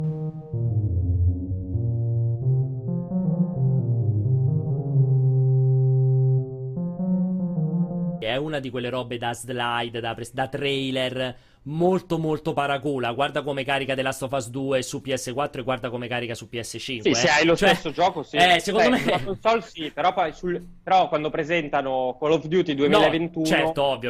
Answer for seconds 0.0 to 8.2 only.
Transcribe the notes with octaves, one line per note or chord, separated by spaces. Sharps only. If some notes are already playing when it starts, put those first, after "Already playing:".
Already playing: D#3
A#2
G#2
F2
F2
F#2
F#2
A#2
C3
F3
F#3
D#3
F3
C3
A#2
G#2
C3
D#3
D#3
C#3
C3
F3
F#3
F3
D#3
F3
F3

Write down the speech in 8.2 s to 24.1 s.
è una di quelle robe da slide, da, pres- da trailer molto molto paracola. Guarda come carica The Last of Us 2 su PS4 e guarda come carica su PS5. Sì, eh. se hai lo Cioè, stesso gioco, sì. Eh, secondo Beh, me... console sì, però poi sul- però quando presentano Call of Duty 2021 No, certo, ovvio,